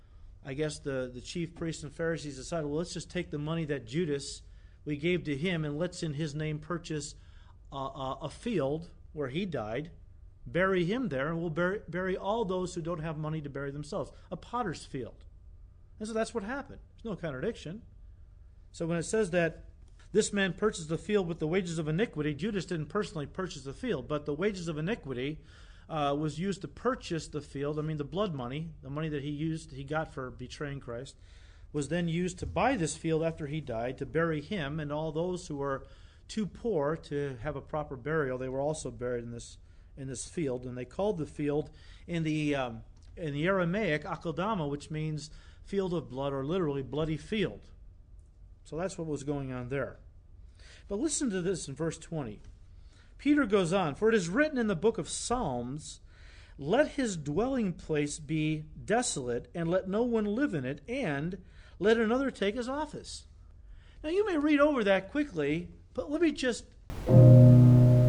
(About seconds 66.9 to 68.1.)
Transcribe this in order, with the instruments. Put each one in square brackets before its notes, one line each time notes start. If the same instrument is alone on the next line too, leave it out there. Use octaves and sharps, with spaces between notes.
[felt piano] G#1 B2 C5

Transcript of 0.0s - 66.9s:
I guess the, the chief priests and Pharisees decided, well, let's just take the money that Judas we gave to him and let's in his name purchase a, a, a field where he died, bury him there, and we'll bury, bury all those who don't have money to bury themselves. A potter's field. And so that's what happened. There's no contradiction. So when it says that this man purchased the field with the wages of iniquity, Judas didn't personally purchase the field, but the wages of iniquity uh, was used to purchase the field. I mean, the blood money, the money that he used, he got for betraying Christ, was then used to buy this field after he died, to bury him and all those who were too poor to have a proper burial. They were also buried in this in this field, and they called the field in the um, in the Aramaic Akeldama, which means field of blood, or literally bloody field. So that's what was going on there. But listen to this in verse 20. Peter goes on, For it is written in the book of Psalms, Let his dwelling place be desolate, and let no one live in it, and let another take his office. Now you may read over that quickly, but let me just